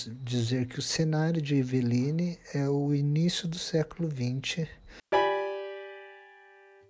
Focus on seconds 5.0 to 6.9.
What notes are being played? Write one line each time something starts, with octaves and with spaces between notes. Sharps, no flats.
G4 D5 G#5 B5